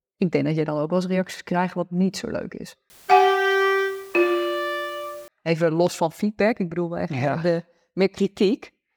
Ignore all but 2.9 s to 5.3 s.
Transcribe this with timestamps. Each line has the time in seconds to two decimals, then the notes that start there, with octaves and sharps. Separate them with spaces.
3.10 G4 F#5 G#5
4.15 F4 D5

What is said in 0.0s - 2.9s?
ik denk dat je dan ook wel eens reacties krijgt wat niet zo leuk is.